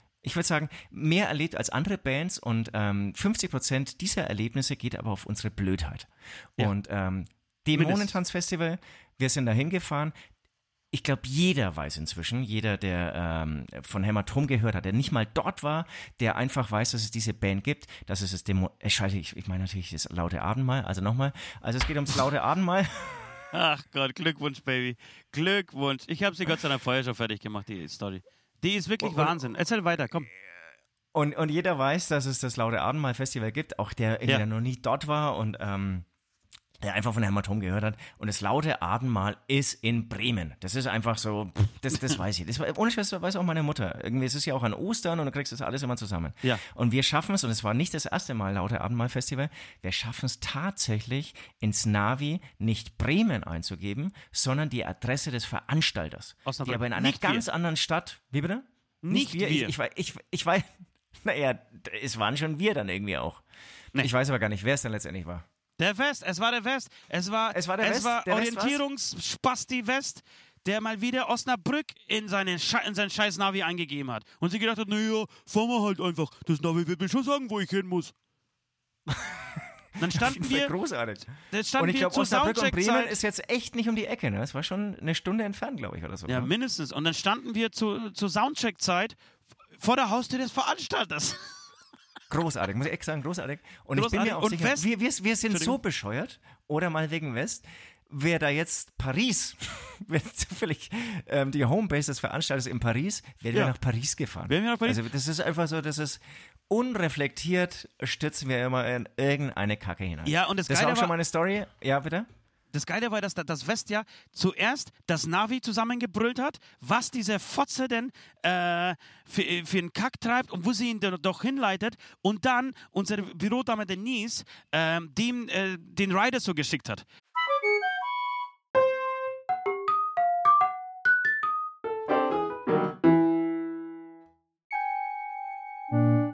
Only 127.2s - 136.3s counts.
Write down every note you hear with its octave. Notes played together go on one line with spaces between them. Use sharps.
B5 E6
C#5 D6
G#4 C#7
F#5 G6
B5 C#6
C5
F#5
G4
D#6
F5
D6
F#5
F#6
A6
D#6
A4
C4 D4 G4 A4 C5 D5
E3 G#4 D#6
B4
B2 D3 D#3 F#3 G3 A#3
E3
G5 G#5 C#7
A#2 D4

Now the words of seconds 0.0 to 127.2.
ich würde sagen, mehr erlebt als andere Bands und ähm, 50 Prozent dieser Erlebnisse geht aber auf unsere Blödheit. Ja. Und ähm, Dämonentanz-Festival, wir sind da hingefahren, ich glaube, jeder weiß inzwischen, jeder, der ähm, von Hämatom gehört hat, der nicht mal dort war, der einfach weiß, dass es diese Band gibt, dass es das Demo, äh, scheiße, ich, ich meine natürlich das laute Abendmahl, also nochmal, also es geht ums laute Abendmahl. Ach Gott, Glückwunsch, Baby. Glückwunsch. Ich habe sie Gott sei Dank vorher schon fertig gemacht, die Story. Die ist wirklich Und- Wahnsinn. Erzähl weiter, komm. Und, und jeder weiß, dass es das laute Abendmahl Festival gibt, auch der, Ja. der noch nie dort war und ähm, der einfach von Hämatom gehört hat. Und das laute Abendmahl ist in Bremen. Das ist einfach so, pff, das, das weiß ich. Das, ohne Scheiß weiß auch meine Mutter. Irgendwie, es ist ja auch an Ostern und du kriegst das alles immer zusammen. Ja. Und wir schaffen es, und es war nicht das erste Mal laute Abendmahl-Festival, wir schaffen es tatsächlich ins Navi nicht Bremen einzugeben, sondern die Adresse des Veranstalters. Osnabrück. Die aber in einer Nicht wir. ganz anderen Stadt. Wie bitte? Nicht wir. Ich, ich, weiß- ich, ich weiß, naja, es waren schon wir dann irgendwie auch. Nee. Ich weiß aber gar nicht, wer es dann letztendlich war. Der West, es war der West. Es war, Es war der es West? war Der? Orientierungsspasti West, der mal wieder Osnabrück in, seine Sche in sein scheiß Navi eingegeben hat. Und sie gedacht hat, naja, fahren wir halt einfach. Das Navi wird mir schon sagen, wo ich hin muss. Dann standen wir, großartig. dann standen Und ich glaube, Osnabrück und Bremen ist jetzt echt nicht um die Ecke. Ne? Das war schon eine Stunde entfernt, glaube ich, oder so. Ja, ne? mindestens. Und dann standen wir zu, zur Soundcheck-Zeit vor der Haustür des Veranstalters. Großartig, muss ich echt sagen, großartig. Und ich bin Großartig. mir auch Und sicher, wir, wir, wir sind so bescheuert, oder mal wegen West, wer da jetzt Paris, wenn zufällig ähm, die Homebase des Veranstalters in Paris, wären Ja. wir nach Paris gefahren. Wären wir nach Paris? Also das ist einfach so, das ist unreflektiert, stürzen wir immer in irgendeine Kacke hinein. Ja, und das Das Geile war auch schon mal eine Story. Ja, bitte? Das Geile war, dass da- das West ja zuerst das Navi zusammengebrüllt hat, was dieser Fotze denn äh, für, für einen Kack treibt und wo sie ihn do- doch hinleitet und dann unsere Bürodame Denise ähm, dem äh, den Rider so geschickt hat.